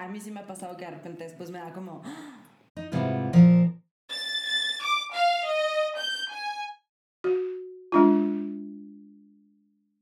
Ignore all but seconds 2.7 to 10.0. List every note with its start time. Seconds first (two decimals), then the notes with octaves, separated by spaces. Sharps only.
2.77 D#4
2.92 G#2 C3 G3 B3 E4 F4
3.33 A#2 F3 A#4
4.11 A6
4.47 A6
4.83 D6
5.13 F5
5.46 D#5
5.98 G6
6.32 G#5
7.24 F#4
7.92 G#3 D4 F4